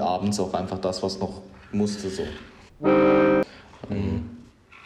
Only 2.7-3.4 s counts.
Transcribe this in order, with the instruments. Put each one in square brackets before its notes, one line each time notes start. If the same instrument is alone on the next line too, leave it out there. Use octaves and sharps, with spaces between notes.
[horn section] D3 G3 C4 D#4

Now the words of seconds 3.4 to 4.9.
Ähm, mhm.